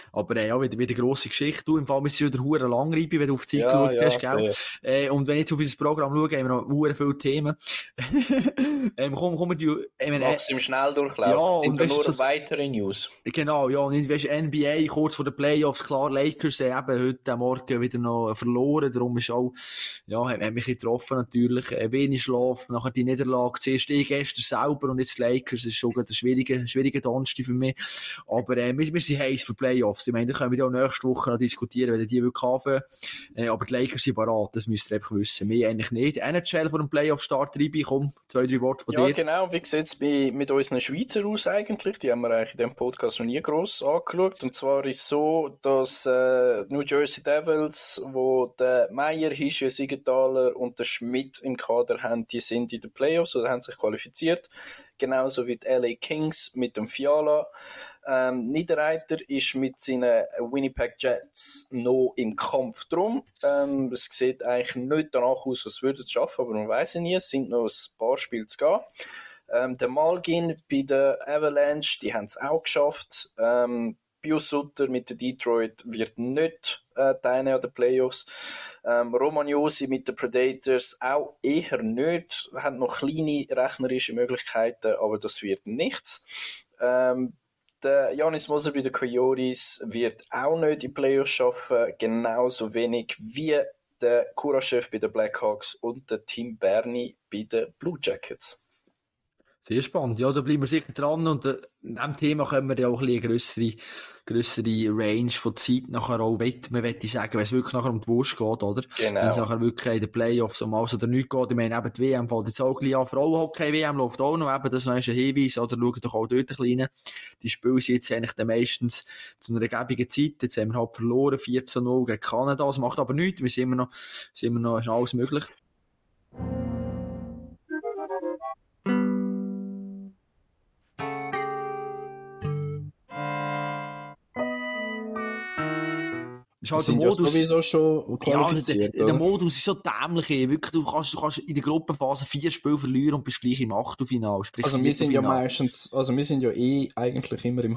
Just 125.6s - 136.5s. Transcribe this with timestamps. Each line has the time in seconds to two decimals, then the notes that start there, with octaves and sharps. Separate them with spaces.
126.34 A#1 E2 F#3 A#3 C4
127.69 D#4 F4 G6
127.82 G#4 A#4 F5
127.95 D#4 E4 G4 G5
128.08 G4 C#5 F#5 A#5
128.20 D#4 F4 C5 C#5
128.40 E5 G5 C#6
128.86 G3 B3
130.99 C#3 A3 F#5
131.33 G4 G#4 A#6 C7
132.42 G2 D3 A4
133.13 D3 G#3 C5 F5 B5
134.36 B3 D#5 B5
134.76 A3
135.16 F#4 D6
135.58 D#3 D#4 E4 E6
136.12 B2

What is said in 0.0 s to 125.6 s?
Aber äh, ja, wieder, wieder grosse Geschichte. Du, im Fall bist du wieder hure langreibig, wenn du auf die Zeit geschaut hast, gell? Äh, und wenn ich jetzt auf unser Programm schaue, haben wir noch hure viele Themen. ähm, komm, komm, du, ich meine, äh, Mach's im Schnelldurchlauf. Ja, Ja, sind und weißt nur das- weitere News. Genau, ja, und ich weißt, NBA, kurz vor den Playoffs, klar, Lakers, äh, eben heute Morgen wieder noch verloren, darum ist auch, ja, hat mich getroffen, natürlich, äh, wenig Schlaf, nachher die Niederlage, zuerst ich gestern selber und jetzt Lakers, das ist schon ein schwieriger, schwieriger Donnerstag für mich, aber, äh, wir, wir sind heiß für Playoffs, ich meine, da können wir ja auch nächste Woche noch diskutieren, wenn die wirklich anfangen, äh, aber die Lakers sind parat, das müsst ihr einfach wissen, wir eigentlich nicht, NHL vor dem Playoff-Start reinbekommen, komm, zwei, drei Worte von Ja, dir. genau. Wie sieht es mit unseren Schweizer aus eigentlich? Die haben wir eigentlich in diesem Podcast noch nie gross angeschaut. Und zwar ist es so, dass äh, New Jersey Devils, wo der Meier, Hische, Siegenthaler und der Schmidt im Kader haben, die sind in den Playoffs oder haben sich qualifiziert. Genauso wie die LA Kings mit dem Fiala. Ähm, Niederreiter ist mit seinen Winnipeg Jets noch im Kampf drum. Ähm, es sieht eigentlich nicht danach aus, als würde es schaffen, aber man weiß ja nie. Es sind noch ein paar Spiele zu gehen. Ähm, der Malgin bei der Avalanche, die haben es auch geschafft. Ähm, Pius Sutter mit Detroit wird nicht äh, teilnehmen an den Playoffs. Ähm, Romagnosi mit den Predators auch eher nicht. Haben noch kleine rechnerische Möglichkeiten, aber das wird nichts. Ähm, der Janis Moser bei den Coyotes wird auch nicht die Playoffs schaffen, genauso wenig wie der Kurachev bei den Blackhawks und der Tim Berni bei den Blue Jackets. Sehr spannend. Ja, da bleiben wir sicher dran und äh, diesem Thema können wir ja auch ein bisschen eine grössere, grössere Range von Zeit nachher auch wetten. Man möchte sagen, wenn es wirklich nachher um die Wurst geht, oder? Genau. Wenn es nachher wirklich in den Playoffs um alles oder nichts geht. Ich meine, eben die WM fällt jetzt auch gleich an. Frauenhockey-WM läuft auch noch eben. Das noch ist ein Hinweis, oder? Schaut doch auch dort ein bisschen rein. Die Spiele sind jetzt eigentlich dann meistens zu einer gebigen Zeit. Jetzt haben wir halt verloren, 4 zu 0 gegen Kanada. Das macht aber nichts. Wir sind immer noch, sind immer noch, ist alles möglich.